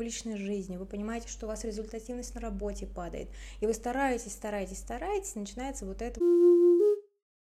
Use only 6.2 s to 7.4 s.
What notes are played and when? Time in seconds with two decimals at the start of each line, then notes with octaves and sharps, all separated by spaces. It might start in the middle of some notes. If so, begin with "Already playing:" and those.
Already playing: F4
6.80 G#4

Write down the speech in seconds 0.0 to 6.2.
личной жизни, вы понимаете, что у вас результативность на работе падает, и вы стараетесь, стараетесь, стараетесь, начинается вот эта